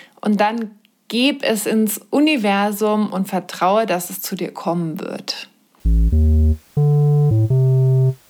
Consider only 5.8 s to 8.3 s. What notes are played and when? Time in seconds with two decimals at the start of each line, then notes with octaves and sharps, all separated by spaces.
5.85 A1
6.12 D#2
6.77 D3
7.31 A2
7.50 C3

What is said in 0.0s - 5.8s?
Und dann gib es ins Universum und vertraue, dass es zu dir kommen wird.